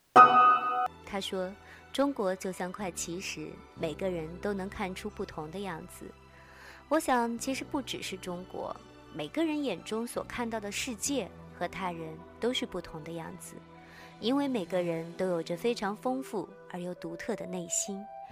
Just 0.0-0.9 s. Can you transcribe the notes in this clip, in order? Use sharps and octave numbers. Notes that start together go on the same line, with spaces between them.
F#5 D#6 E6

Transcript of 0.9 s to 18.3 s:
他说：“中国就像块奇石，每个人都能看出不同的样子。我想，其实不只是中国，每个人眼中所看到的世界和他人都是不同的样子，因为每个人都有着非常丰富而又独特的内心。